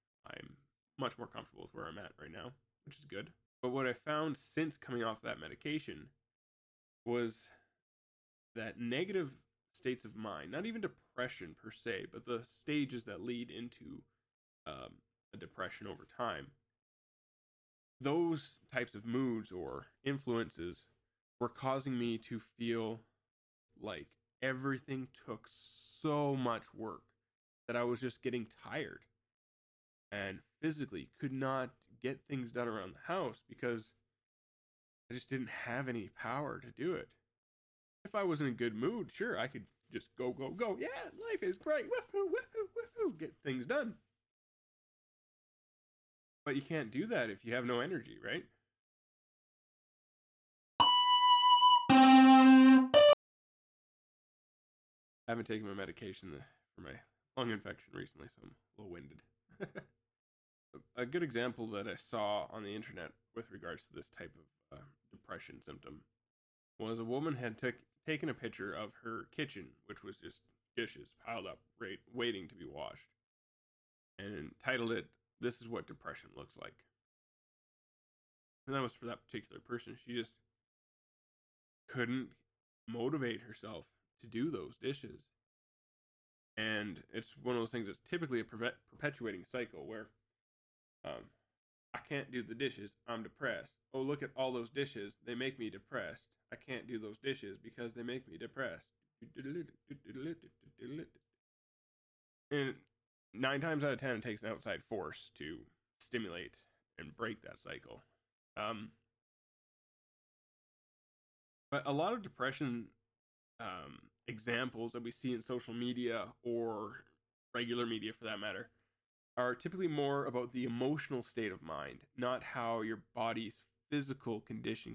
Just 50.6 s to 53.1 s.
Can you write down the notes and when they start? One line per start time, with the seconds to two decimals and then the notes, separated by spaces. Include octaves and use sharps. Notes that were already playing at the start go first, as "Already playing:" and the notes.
50.80 B5
51.90 C4
52.94 D5